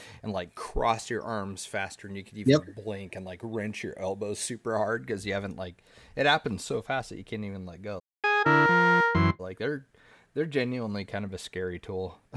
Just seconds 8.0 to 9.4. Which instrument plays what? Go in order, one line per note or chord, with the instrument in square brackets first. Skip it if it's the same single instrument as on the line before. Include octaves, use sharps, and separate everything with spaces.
[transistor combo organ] G#4 G#5 D#6
[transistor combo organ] D3 E4 [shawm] A#4
[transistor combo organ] F3
F#2 E3 C6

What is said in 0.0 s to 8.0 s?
and like cross your arms faster than you could even Yep. blink, and like wrench your elbows super hard because you haven't like it happens so fast that you can't even let go.